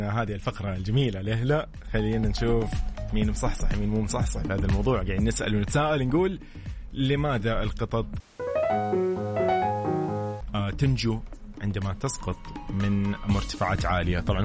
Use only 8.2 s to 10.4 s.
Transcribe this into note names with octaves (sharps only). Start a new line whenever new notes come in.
B4
C#5
D#5
E5
G#2 F#5
F#3
G#2
F#3 E5
F#5
G#2 G#5
D#3 F#3
G#2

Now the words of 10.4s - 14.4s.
آه، تنجو عندما تسقط من مرتفعات عالية. طبعا